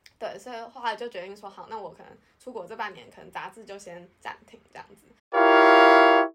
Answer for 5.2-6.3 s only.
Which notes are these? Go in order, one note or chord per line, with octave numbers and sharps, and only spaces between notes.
E4 F4 G4 A#4 C#5 F5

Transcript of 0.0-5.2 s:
对，所以后来就决定说好，那我可能出国这半年，可能杂志就先暂停这样子。